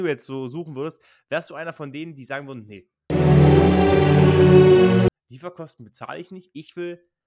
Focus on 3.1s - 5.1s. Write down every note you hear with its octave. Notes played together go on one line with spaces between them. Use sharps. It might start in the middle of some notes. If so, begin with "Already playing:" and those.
Already playing: E2 D3 F#3
G4
F#2 D3 F#3 G4
F#4
A#2 F#3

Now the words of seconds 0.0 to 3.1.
du jetzt so suchen würdest, wärst du einer von denen, die sagen würden, nee,